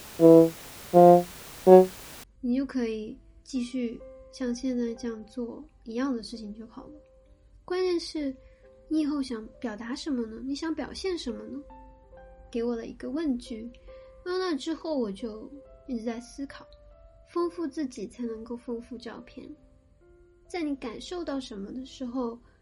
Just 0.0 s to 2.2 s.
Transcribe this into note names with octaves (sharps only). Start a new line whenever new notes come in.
E3
F3
F#3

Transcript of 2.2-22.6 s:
你就可以继续像现在这样做一样的事情就好了。关键是。”你以后想表达什么呢？你想表现什么呢？给我了一个问句。那那之后，我就一直在思考：丰富自己才能够丰富照片。在你感受到什么的时候，